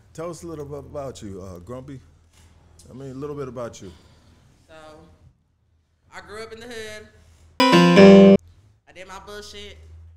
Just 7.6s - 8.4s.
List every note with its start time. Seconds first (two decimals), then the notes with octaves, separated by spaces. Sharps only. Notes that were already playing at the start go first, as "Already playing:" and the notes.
Already playing: C4 B4
7.73 F3
7.96 G2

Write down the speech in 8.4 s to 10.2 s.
I did my bullshit.